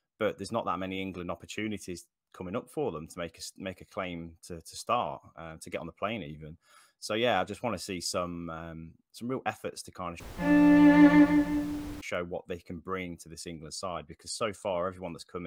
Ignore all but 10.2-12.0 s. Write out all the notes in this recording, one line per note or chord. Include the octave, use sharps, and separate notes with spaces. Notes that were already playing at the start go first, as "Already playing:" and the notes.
F3 D4